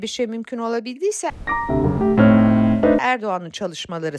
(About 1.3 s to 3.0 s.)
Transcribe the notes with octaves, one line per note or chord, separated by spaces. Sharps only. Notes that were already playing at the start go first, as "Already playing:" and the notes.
A#5 D6 A#6
D2 C3 E5
F#1
A3 G4
A2 A3 C4 D#4 C#5 F6
A3 D4 D#4 B4 C5 E5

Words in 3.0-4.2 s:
Erdoğan'ın çalışmaları